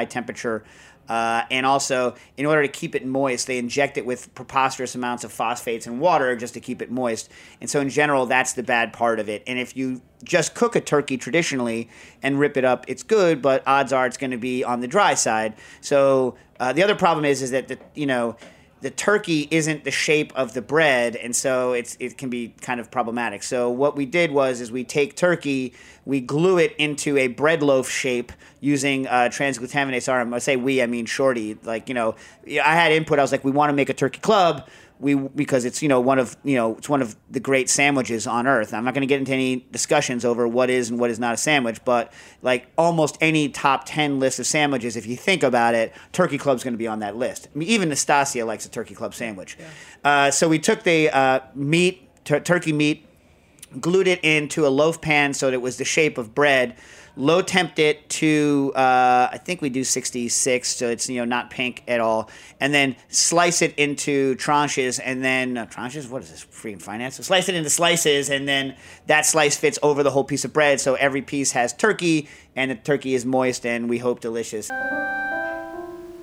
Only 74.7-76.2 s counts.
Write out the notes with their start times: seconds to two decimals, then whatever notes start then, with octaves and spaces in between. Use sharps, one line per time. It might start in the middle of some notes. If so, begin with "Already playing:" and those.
Already playing: C4 G5
74.81 C#4
74.91 D4
75.31 E4
75.73 F4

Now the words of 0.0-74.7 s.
temperature. Uh, and also, in order to keep it moist, they inject it with preposterous amounts of phosphates and water just to keep it moist. And so, in general, that's the bad part of it. And if you just cook a turkey traditionally and rip it up, it's good, but odds are it's going to be on the dry side. So, uh, the other problem is, is that the you know the turkey isn't the shape of the bread, and so it's it can be kind of problematic. So what we did was is we take turkey, we glue it into a bread loaf shape using uh, transglutaminase RM. I say we, I mean Shorty. Like you know, I had input. I was like, we want to make a turkey club. We because it's you know one of you know it's one of the great sandwiches on earth. I'm not going to get into any discussions over what is and what is not a sandwich, but like almost any top ten list of sandwiches, if you think about it, Turkey Club's going to be on that list. I mean, even Nastassia likes a Turkey Club sandwich. Uh, so we took the uh, meat, tur- turkey meat, glued it into a loaf pan so that it was the shape of bread. Low temped it to uh, I think we do 66, so it's you know not pink at all, and then slice it into tranches, and then uh, tranches. What is this freaking finance? So slice it into slices, and then that slice fits over the whole piece of bread, so every piece has turkey, and the turkey is moist and we hope delicious,